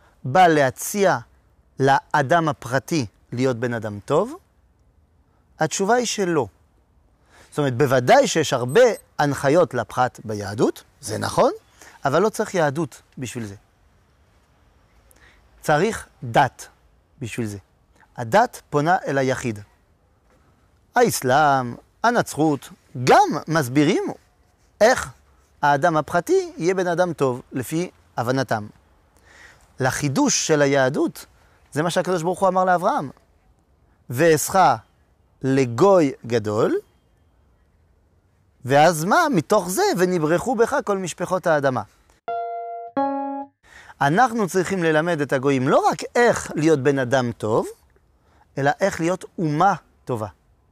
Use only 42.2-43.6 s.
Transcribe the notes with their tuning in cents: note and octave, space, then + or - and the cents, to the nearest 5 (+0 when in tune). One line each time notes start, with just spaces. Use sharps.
A#4 +25 F5 -20
C#4 -15 D5 +0 G#5 +0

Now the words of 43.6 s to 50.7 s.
אנחנו צריכים ללמד את הגויים לא רק איך להיות בן אדם טוב, אלא איך להיות אומה טובה.